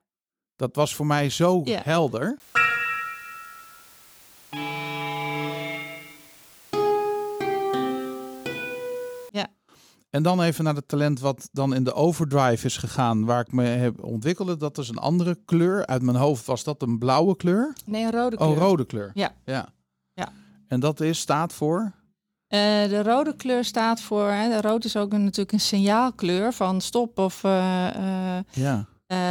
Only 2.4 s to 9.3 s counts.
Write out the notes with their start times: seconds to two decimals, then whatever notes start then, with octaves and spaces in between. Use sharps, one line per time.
2.55 E6 F6 G#6 A#6 D7 E7
4.53 D3 E5 G#5
6.73 G#4
7.40 G4
7.73 C4
8.46 B4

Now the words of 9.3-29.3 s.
Ja. En dan even naar het talent wat dan in de overdrive is gegaan, waar ik me heb ontwikkeld. Dat is een andere kleur. Uit mijn hoofd was dat een blauwe kleur. Nee, een rode kleur. Oh, rode kleur. Ja. ja. ja. En dat is, staat voor? Uh, de rode kleur staat voor, hè, de rood is ook een, natuurlijk een signaalkleur van stop of uh, uh, ja.